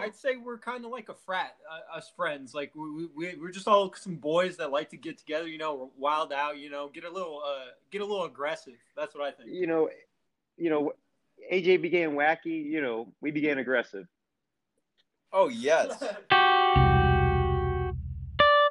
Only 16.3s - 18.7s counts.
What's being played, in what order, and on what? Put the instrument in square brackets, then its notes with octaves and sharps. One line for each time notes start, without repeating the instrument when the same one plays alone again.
[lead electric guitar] F#4 G4
[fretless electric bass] E1 C2
[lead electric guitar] D5